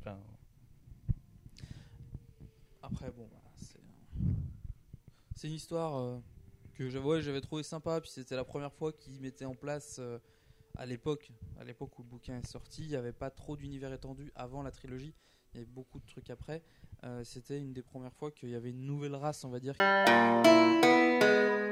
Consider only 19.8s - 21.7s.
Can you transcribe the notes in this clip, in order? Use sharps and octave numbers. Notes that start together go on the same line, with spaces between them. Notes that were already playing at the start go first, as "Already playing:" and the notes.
Already playing: G3
A#2
E4
B3
G#3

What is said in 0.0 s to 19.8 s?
Enfin, Après, bon, bah, c'est. C'est une histoire que j'avais ouais, trouvé sympa, puis c'était la première fois qu'ils mettaient en place à l'époque, à l'époque où le bouquin est sorti, il n'y avait pas trop d'univers étendu avant la trilogie, il y avait beaucoup de trucs après. Euh, c'était une des premières fois qu'il y avait une nouvelle race, on va dire,